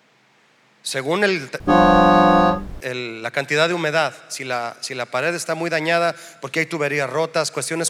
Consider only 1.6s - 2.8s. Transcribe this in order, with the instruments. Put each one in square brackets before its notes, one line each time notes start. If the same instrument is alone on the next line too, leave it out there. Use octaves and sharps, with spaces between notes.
[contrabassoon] G2 [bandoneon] F3 B3 C#5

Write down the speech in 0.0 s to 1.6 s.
Según